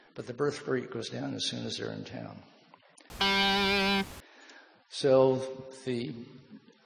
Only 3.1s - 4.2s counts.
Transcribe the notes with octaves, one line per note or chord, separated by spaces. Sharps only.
G3